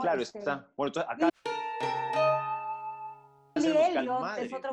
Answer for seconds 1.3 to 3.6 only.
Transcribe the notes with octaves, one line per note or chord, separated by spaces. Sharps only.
A#4 A5
C3 A#4
C#3 D#5